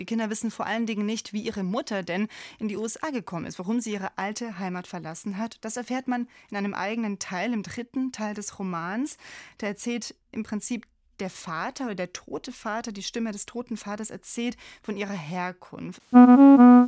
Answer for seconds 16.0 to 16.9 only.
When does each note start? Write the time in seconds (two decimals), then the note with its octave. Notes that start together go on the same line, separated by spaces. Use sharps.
16.14 B3
16.26 B3
16.37 C#4
16.58 B3